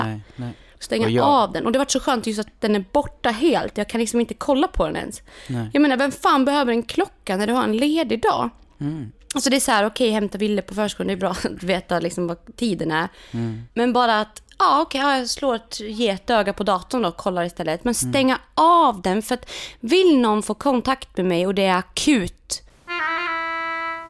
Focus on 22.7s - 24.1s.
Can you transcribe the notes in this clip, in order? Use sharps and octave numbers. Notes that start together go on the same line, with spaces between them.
F4
D#4
E4
F4
E4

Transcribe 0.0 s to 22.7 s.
Nej, nej. Stänga jag- av den. Och det var så skönt just att den är borta helt. Jag kan liksom inte kolla på den ens. Nej. Jag menar, vem fan behöver en klocka när du har en ledig dag? Mm. Alltså det är så här, okej, hämta Ville på förskolan, det är bra att veta liksom vad tiden är. Mm. Men bara att, ja okej, ja, jag slår ett getöga på datorn och kollar istället. Men Mm. stänga av den, för att vill någon få kontakt med mig och det är akut,